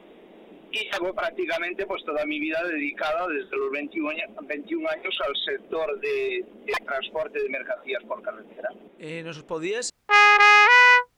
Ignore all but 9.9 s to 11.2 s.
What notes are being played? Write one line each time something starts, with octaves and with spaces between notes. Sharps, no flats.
G#4
G#4
B4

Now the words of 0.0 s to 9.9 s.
Y llevo prácticamente pues toda mi vida dedicada desde los 21, años al sector de, transporte de mercancías por carretera. Eh, ¿Nos podías